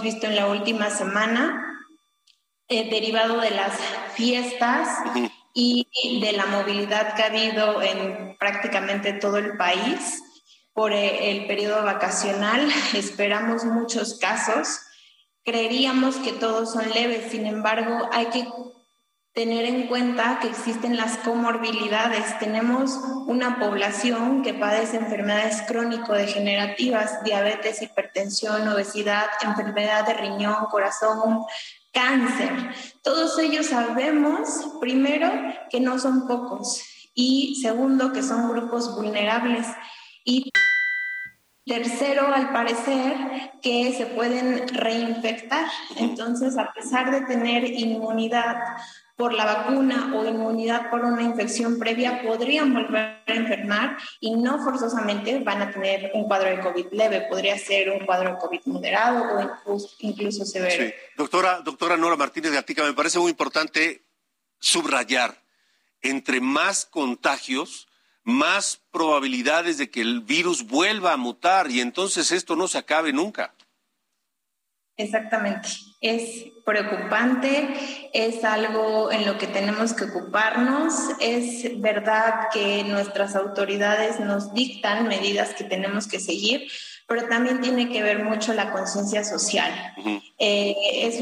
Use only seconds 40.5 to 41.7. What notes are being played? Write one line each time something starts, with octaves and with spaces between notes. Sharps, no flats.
G6 B6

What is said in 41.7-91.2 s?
tercero, al parecer, que se pueden reinfectar. Entonces, a pesar de tener inmunidad por la vacuna o inmunidad por una infección previa podrían volver a enfermar y no forzosamente van a tener un cuadro de COVID leve, podría ser un cuadro de COVID moderado o incluso, severo. Sí. Doctora, doctora Nora Martínez Gatica, me parece muy importante subrayar, entre más contagios, más probabilidades de que el virus vuelva a mutar y entonces esto no se acabe nunca. Exactamente. Es preocupante, es algo en lo que tenemos que ocuparnos. Es verdad que nuestras autoridades nos dictan medidas que tenemos que seguir, pero también tiene que ver mucho la conciencia social. Eh, es